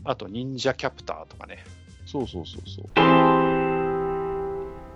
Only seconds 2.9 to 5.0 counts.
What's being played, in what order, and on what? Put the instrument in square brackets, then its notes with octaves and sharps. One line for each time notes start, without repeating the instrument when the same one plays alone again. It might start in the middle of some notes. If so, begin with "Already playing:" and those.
[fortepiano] E3 C4 G#4 [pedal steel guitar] G4 A5 C6